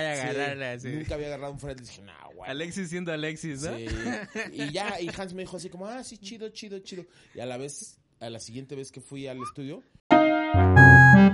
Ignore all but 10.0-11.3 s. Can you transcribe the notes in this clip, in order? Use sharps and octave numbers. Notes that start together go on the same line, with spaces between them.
D#4 D#5 F5
F#2
F2 C3 G#5
G3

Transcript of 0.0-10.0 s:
a agarrarla, sí. Nunca había agarrado un fretless. Dije, no, güey. Alexis siendo Alexis, ¿no? Sí. Y ya, y Hans me dijo así como, ah, sí, chido, chido, chido. Y a la vez, a la siguiente vez que fui al estudio,